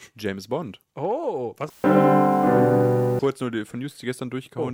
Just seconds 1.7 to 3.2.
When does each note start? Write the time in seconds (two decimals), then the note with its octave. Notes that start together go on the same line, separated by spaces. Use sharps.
1.84 D3 G3 C4
2.43 B2 G3 B3 D4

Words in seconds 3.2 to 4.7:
Kurz nur die von News, die gestern durchgehauen.